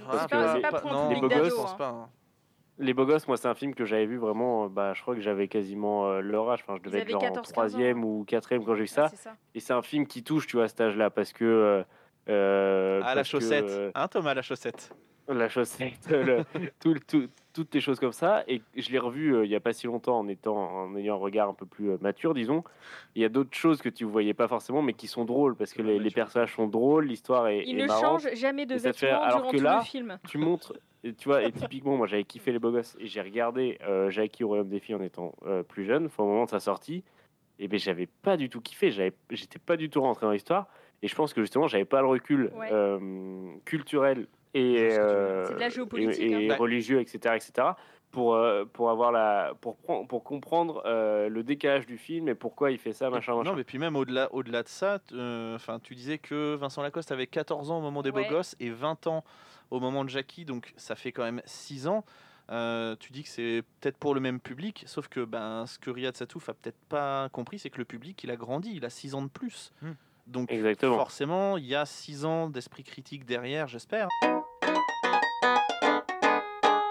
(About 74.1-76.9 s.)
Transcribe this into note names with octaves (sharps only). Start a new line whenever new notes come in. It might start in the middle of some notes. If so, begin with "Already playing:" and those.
Already playing: A#5
F#3 B3 D#4
F#3 B3 D#4
B5
A#5
F#3 B3
G#5
A#5
F#3 B3
G#5
F5
D3 G#3 B3 D4 F5
F#4
D3 G#3 B3 D4 G#4
D3 G#3 B3 D4 G#4